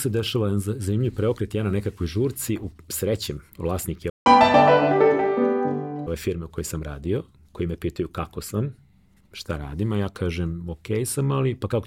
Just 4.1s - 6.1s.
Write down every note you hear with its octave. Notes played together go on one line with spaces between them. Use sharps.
B3 G5 B5
E5 A5
D3 D5 G5
B4 E5
D4
G4
A4
D4
G4
B3
D3